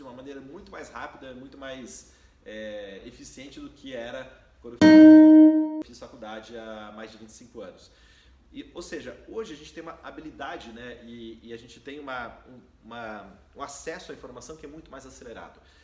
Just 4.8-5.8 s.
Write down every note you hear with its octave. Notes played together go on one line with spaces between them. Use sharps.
D#4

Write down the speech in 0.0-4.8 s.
de uma maneira muito mais rápida, muito mais é, eficiente do que era quando eu